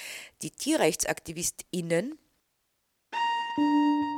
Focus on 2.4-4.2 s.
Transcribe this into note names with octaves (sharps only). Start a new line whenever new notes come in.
A#5
D4 A#5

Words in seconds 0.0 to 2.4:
Die TierrechtsaktivistInnen